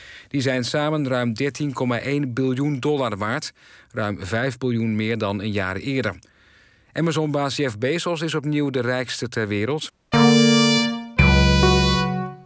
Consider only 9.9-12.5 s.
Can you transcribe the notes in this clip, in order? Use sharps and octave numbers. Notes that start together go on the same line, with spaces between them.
D3 A#3 D5
C#2 C#3 F#3 B4 D7
F#4